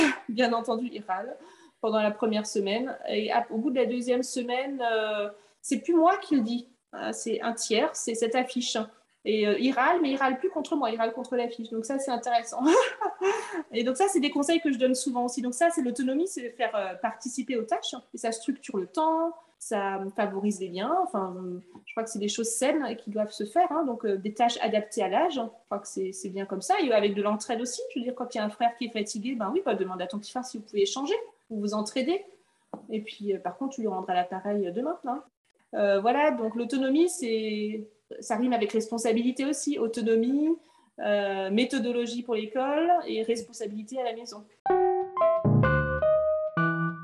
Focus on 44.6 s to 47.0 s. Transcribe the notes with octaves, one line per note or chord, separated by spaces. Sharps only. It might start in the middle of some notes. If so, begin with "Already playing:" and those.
F#4 G5
E5 C6
A#2 D3 G#3
D2 C5 D6 F#6
D#5
E3 D6 F#6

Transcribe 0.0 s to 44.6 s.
bien entendu, il râle pendant la première semaine. Et au bout de la deuxième semaine, euh, c'est plus moi qui le dis. C'est un tiers, c'est cette affiche. Et euh, il râle, mais il râle plus contre moi, il râle contre l'affiche. Donc ça, c'est intéressant. et donc ça, c'est des conseils que je donne souvent aussi. Donc ça, c'est l'autonomie, c'est faire euh, participer aux tâches. Et ça structure le temps, ça favorise les liens. Enfin, je crois que c'est des choses saines qui doivent se faire. Hein. Donc euh, des tâches adaptées à l'âge. Je crois que c'est bien comme ça. Et avec de l'entraide aussi. Je veux dire, quand il y a un frère qui est fatigué, ben oui, bah, demande à ton petit frère si vous pouvez échanger ou vous entraider. Et puis, par contre, tu lui rendras l'appareil demain. Hein. voilà, donc l'autonomie, c'est ça rime avec responsabilité aussi, autonomie, euh, méthodologie pour l'école et responsabilité à la maison.